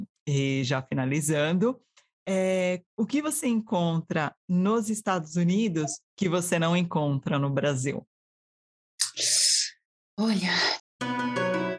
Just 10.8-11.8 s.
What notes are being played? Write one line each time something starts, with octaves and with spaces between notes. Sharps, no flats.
B3 B4
B3
F#3 C#5
E4